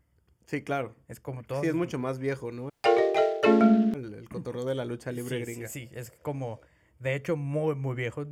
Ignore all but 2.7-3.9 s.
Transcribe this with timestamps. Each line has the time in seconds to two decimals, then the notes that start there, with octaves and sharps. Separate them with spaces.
2.84 F4 A4 A#4 D5 F5 G5
2.97 G4 D#5
3.14 A4 D#5 E5 G5
3.43 A3 C#4 F4 G#4 A4 D5
3.61 G#3 A3